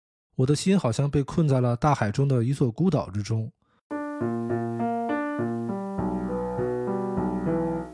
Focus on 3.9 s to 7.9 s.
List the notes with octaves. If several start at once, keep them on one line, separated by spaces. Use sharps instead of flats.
D4
A#2
A#2
A#3
D4
A#2
G3
B1
B3
B2
G3
B1
E3